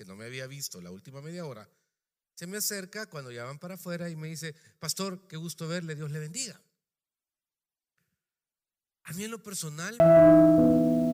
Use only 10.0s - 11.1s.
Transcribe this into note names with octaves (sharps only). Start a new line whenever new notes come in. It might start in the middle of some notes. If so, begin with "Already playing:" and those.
Already playing: E3 E5
D#4
B3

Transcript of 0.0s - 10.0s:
no me había visto la última media hora, se me acerca cuando ya van para afuera y me dice, pastor, qué gusto verle, Dios le bendiga. A mí en lo personal